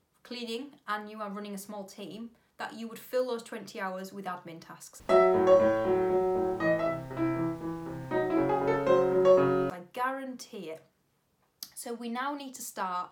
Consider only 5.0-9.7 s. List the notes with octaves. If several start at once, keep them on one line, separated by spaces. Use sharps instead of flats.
F#3 E5
A2
C#5
A2
F#3
F#3
A2
E3 D#5
E5
C3
C3
E4
E3
E3
C3
F#3 D#4
E4
C#3
G#4
C#3
A4
F#3 C5
F#3
C#5
C#3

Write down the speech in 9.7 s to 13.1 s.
I guarantee it. So we now need to start.